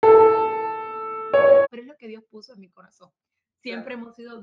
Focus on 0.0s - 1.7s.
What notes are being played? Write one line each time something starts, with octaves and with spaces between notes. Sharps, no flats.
A4
C#5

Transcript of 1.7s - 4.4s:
pero es lo que Dios puso en mi corazón. Siempre hemos sido